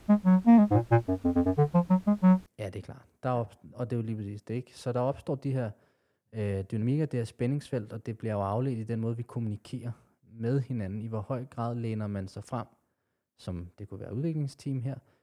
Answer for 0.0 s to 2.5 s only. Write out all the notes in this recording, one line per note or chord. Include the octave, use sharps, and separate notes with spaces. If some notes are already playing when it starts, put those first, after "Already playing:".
G#3
F#3
A#3
G#3
G#2
A#2
A#2
F#2
F2
F2
F#2
D3
F3
F#3
G#3
F#3